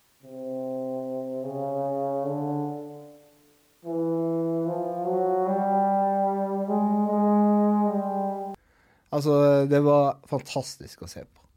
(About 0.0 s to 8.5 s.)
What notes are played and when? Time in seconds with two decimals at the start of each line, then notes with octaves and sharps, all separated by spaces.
0.23 C3
1.44 C#3
2.24 D3
3.85 E3
4.66 F3
5.06 F#3
5.46 G3
6.67 G#3
7.07 G#3
7.87 G3